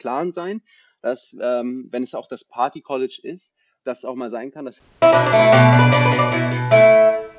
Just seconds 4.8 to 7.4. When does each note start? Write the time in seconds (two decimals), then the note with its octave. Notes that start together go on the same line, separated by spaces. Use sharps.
5.02 E4
5.13 B2 D4
5.26 D4
5.33 A3
5.39 E4
5.52 B2 G4
5.73 D4
5.79 B4
5.92 B2 D5
6.05 B4
6.12 B2
6.19 D5
6.32 B2 E4
6.51 B2
6.71 A3 E4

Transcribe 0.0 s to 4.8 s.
Klaren sein, dass ähm, wenn es auch das Party College ist, dass auch mal sein kann, dass